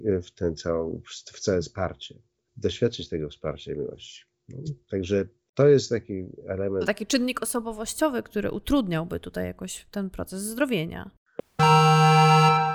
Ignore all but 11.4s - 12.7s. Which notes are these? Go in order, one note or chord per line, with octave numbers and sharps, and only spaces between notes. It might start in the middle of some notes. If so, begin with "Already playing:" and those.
D#3 G5 A#5 E6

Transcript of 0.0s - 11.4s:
w ten całą, w całe wsparcie, doświadczyć tego wsparcia i miłości. No, także to jest taki element. To taki czynnik osobowościowy, który utrudniałby tutaj jakoś ten proces zdrowienia.